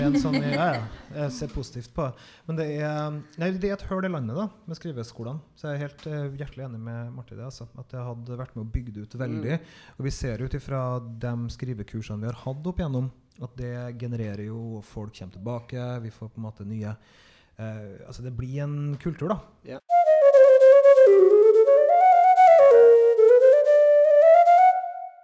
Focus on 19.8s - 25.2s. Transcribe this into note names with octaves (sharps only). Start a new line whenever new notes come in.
F5
D#5
C#5
C#5
C5
C#5
C5
C5
C#5
C#5
C5
G4
F#4
G#4
A4
A4
C#5
D5
F5
F#5
F5
F#5
F#5
E5
C#5
A#4
A4
B4
C5
D5
D5
D#5
D5
E5
F5
F5
F#5